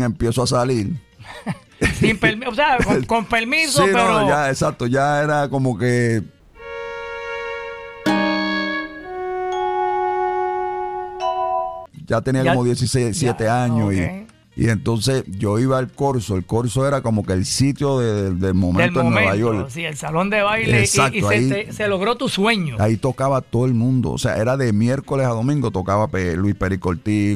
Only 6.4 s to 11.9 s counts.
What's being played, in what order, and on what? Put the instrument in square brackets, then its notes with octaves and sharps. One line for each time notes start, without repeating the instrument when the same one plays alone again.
[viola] A#4 C#5
[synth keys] G3 D5 [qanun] D#4 G#5 [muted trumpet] C#5
[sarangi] F#4
[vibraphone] G#5
E5 F#5 B5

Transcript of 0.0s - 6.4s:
empiezo a salir. Sin o sea, con, con permiso, Sí, pero... no, ya, exacto, ya era como que